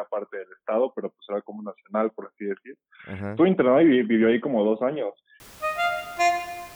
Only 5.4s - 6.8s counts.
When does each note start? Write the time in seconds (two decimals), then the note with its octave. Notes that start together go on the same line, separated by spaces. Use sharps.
5.63 D#5
5.78 F5
6.19 F4